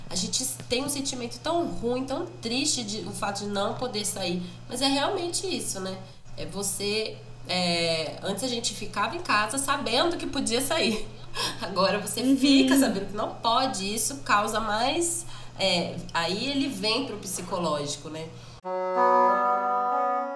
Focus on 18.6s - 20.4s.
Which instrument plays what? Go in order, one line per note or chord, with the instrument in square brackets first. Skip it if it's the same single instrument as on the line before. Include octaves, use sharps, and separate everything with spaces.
[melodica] F#3
B3
G3
B3
C#4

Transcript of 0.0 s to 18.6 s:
a gente tem um sentimento tão ruim, tão triste de o fato de não poder sair? Mas é realmente isso, né? É você é, antes a gente ficava em casa sabendo que podia sair. Agora você fica sabendo que não pode. Isso causa mais. é, aí ele vem pro psicológico, né?